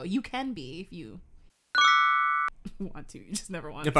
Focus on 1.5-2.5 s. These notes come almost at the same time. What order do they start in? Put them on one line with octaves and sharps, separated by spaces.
F#6 D6 C#7 E6 B6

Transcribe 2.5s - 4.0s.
want to. You just never want If to.